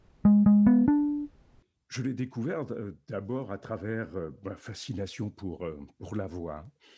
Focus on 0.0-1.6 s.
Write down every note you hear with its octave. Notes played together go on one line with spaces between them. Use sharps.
G#3
G#3
B3
D4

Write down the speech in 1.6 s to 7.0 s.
Je l'ai découvert euh, d'abord à travers euh, ma fascination pour, euh, pour la voix.